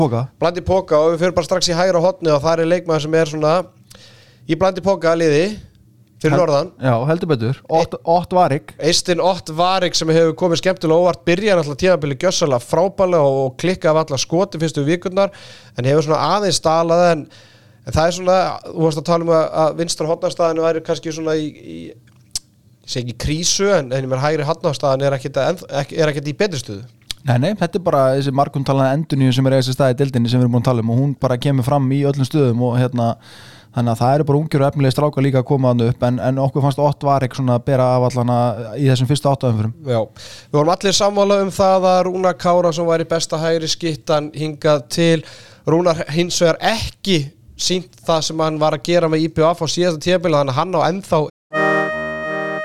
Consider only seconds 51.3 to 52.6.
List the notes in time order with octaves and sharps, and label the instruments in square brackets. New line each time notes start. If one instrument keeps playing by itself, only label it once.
[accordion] D#3 G3 D#5
D#2
D#3 G3